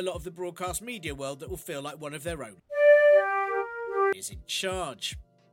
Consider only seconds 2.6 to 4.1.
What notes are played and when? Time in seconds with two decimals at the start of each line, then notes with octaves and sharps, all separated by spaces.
2.71 D5
3.10 G4
3.48 A#4
3.87 G4